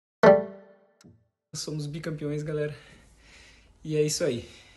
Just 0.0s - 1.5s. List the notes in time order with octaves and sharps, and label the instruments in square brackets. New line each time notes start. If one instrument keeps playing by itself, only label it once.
[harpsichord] G3 A3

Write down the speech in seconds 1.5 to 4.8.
Somos bicampeões, galera. E é isso aí.